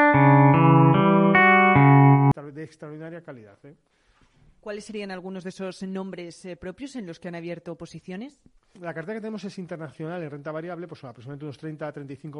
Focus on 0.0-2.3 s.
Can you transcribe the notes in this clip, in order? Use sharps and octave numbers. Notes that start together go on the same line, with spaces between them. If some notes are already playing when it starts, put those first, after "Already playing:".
Already playing: D4
C#3
E3
G3
F#4
C#3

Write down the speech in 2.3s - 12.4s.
de extraordinaria calidad. ¿eh? ¿Cuáles serían algunos de esos nombres eh, propios en los que han abierto posiciones? La cartera que tenemos es internacional en renta variable, pues aproximadamente unos 30 a 35